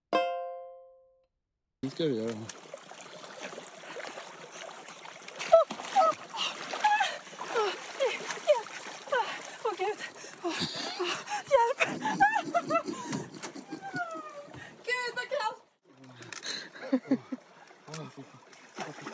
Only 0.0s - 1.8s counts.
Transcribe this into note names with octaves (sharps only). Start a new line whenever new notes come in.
C5 F5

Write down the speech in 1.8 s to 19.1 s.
det ska du göra. Åh gud! Åh, åh, hjälp! gud vad kallt!